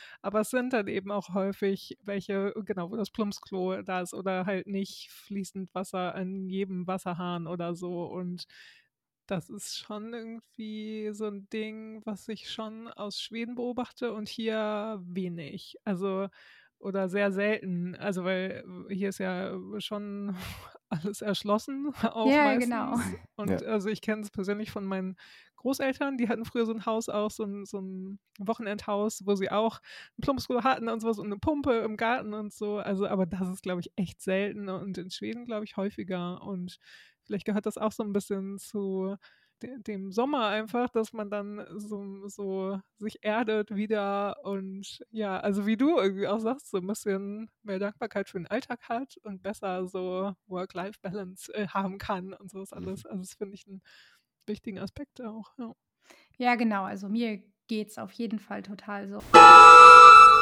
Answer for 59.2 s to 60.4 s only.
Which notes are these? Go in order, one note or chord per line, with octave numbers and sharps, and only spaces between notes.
A4 B4 G#5 D6 E6 F6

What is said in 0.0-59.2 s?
aber es sind dann eben auch häufig welche, genau, wo das Plumpsklo da ist oder halt nicht fließend Wasser an jedem Wasserhahn oder so und das ist schon irgendwie so ein Ding, was ich schon aus Schweden beobachte und hier wenig. Also oder sehr selten. Also weil hier ist ja schon alles erschlossen. Auch ja, meistens. genau. Und ja. also ich kenne es persönlich von meinen Großeltern, die hatten früher so ein Haus auch, so ein, so ein Wochenendhaus, wo sie auch ein Plumpsklo hatten und sowas und eine Pumpe im Garten und so. Also, aber das ist, glaube ich, echt selten und in Schweden, glaube ich, häufiger. Und Vielleicht gehört das auch so ein bisschen zu dem Sommer einfach, dass man dann so, so sich erdet wieder und ja, also wie du irgendwie auch sagst, so ein bisschen mehr Dankbarkeit für den Alltag hat und besser so Work-Life-Balance äh, haben kann und sowas alles. Also das finde ich einen wichtigen Aspekt auch. Ja, ja genau. Also mir geht es auf jeden Fall total so.